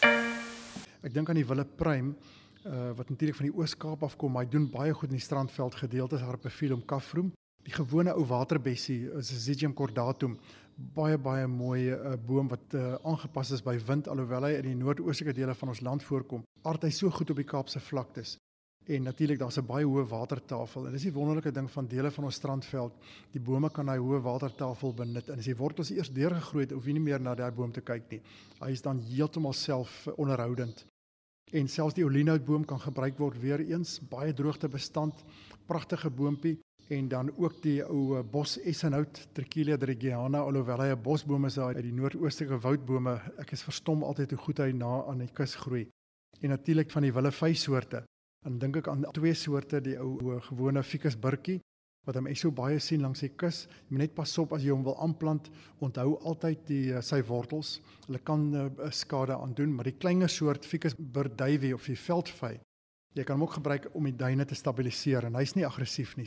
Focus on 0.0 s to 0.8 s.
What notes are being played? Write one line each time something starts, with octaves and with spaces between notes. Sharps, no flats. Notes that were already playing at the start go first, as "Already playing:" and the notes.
A#3 D5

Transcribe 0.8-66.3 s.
Ek dink aan die wille pruim uh, wat natuurlik van die Oos-Kaap afkom, maar hy doen baie goed in die strandveld gedeeltes, Harpephyllum caffrum. Die gewone ou waterbessie is Zygium cordatum, baie baie mooi 'n uh, boom wat uh, aangepas is by wind alhoewel hy in die noordoostelike dele van ons land voorkom. Aard hy so goed op die Kaapse vlaktes. En natuurlik daar's 'n baie hoë watertafel en dis die wonderlike ding van dele van ons strandveld. Die bome kan hy hoë watertafel benut en as die wortels eers deurgegroei het, hoef jy nie meer na daai boom te kyk nie. Hy is dan heeltemal self onderhoudend. En selfs die olienhoutboom kan gebruik word weer eens, baie droogtebestand, pragtige boontjie en dan ook die ou eh, bos essenhout Trichilia dregiana alhoewel hy 'n bosboom is uit die noordoostelike woudbome. Ek is verstom altyd hoe goed hy na aan die kus groei. En natuurlik van die willevy soorte en dink ek aan twee soorte die ou gewone ficus burkie wat hom so baie sien langs die kus jy moet net pas op as jy hom wil aanplant onthou altyd die eh, sy wortels hulle kan uh, skade aan doen maar die kleiner soort ficus burdavie of die veldvy Jy kan hom ook gebruik om die duine te stabiliseer en hy's nie aggressief nie